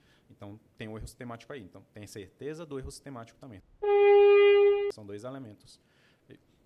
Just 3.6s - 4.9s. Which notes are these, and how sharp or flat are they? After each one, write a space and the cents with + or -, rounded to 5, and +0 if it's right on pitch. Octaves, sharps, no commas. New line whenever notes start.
G#4 -40